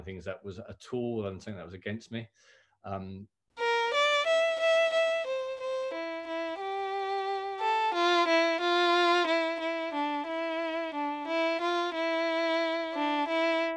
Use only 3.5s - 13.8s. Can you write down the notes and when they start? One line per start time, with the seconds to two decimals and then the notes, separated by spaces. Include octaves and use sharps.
3.59 A#4
3.94 D5
4.27 E5
4.60 E5
4.94 E5
5.27 C5
5.61 C5
5.94 E4
6.28 E4
6.61 G4
7.60 A4
7.95 F4
8.28 E4
8.61 F4
9.27 E4
9.60 E4
9.94 D4
10.27 E4
10.94 D4
11.27 E4
11.61 F4
11.95 E4
12.95 D4
13.28 E4